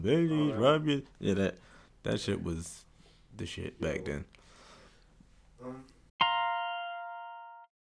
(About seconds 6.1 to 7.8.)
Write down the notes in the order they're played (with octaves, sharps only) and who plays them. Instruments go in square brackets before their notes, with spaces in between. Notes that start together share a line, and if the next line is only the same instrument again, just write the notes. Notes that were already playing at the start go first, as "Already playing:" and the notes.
[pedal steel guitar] F5 A#5 C6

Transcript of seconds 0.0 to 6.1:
Babies, yeah. rub your yeah. That that shit was the shit back then. Um,